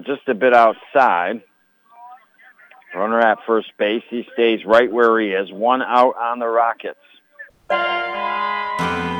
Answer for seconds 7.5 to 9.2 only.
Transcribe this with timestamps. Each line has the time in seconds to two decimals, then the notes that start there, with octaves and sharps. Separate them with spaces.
7.70 F4 A#4 D5 F5 F#5 C6
8.13 G#3 B5
8.79 F2 B3 G4 G5